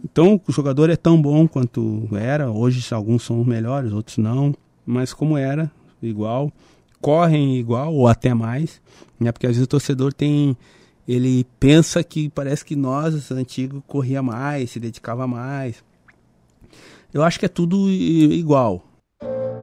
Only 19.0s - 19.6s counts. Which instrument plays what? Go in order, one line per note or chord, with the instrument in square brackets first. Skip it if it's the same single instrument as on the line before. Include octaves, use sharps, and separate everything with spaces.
[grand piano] A#1 A#2 A3 [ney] C5 D5